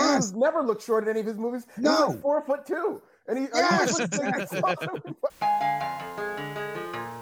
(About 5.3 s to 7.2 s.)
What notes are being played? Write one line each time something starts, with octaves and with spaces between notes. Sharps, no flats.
G#3 F5 G#5
D3 F5 G#5
F2 F5 G#5
F2
G#3
D3
G#3
F3
A#2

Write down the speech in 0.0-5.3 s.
Yes. Never looked short in any of his movies. He's No. like four foot two, and he Yes, and he like